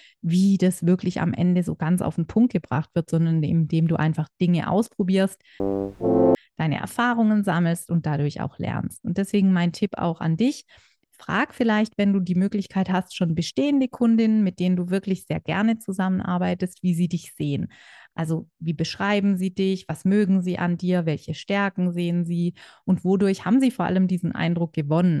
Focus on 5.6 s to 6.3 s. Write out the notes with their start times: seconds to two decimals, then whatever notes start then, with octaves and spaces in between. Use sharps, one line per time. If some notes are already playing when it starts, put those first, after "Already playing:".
Already playing: G2
6.01 A2 F3 A3 C4